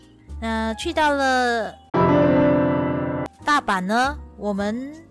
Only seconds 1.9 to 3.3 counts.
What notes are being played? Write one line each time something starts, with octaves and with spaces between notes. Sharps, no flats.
G1 F2 C3 F3 E4
D4
C4
D4